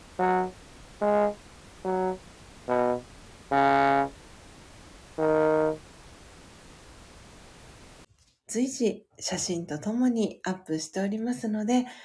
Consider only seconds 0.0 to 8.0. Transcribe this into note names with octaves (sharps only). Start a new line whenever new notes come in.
F#3
G#3
F#3
B2
C#3
D#3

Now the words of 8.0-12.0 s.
随時写真とともにアップしておりますので、